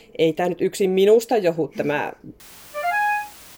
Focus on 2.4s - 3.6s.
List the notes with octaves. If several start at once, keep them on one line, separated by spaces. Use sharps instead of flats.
D5
F5
G#5